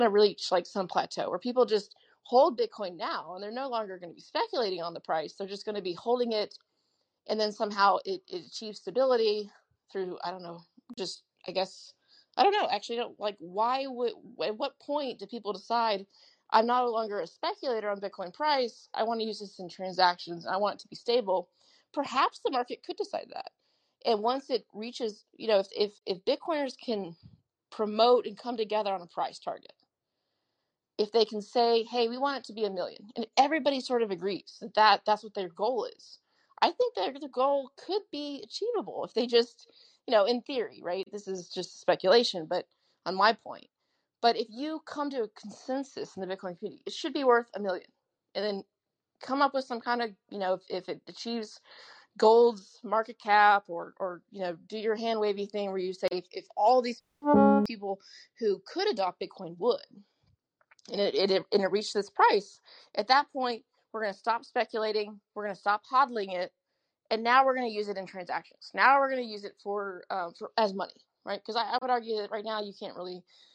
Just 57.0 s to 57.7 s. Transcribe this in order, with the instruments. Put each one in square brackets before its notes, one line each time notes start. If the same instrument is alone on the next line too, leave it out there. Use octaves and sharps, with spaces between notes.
[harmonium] D4
[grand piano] G#3 [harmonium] C#4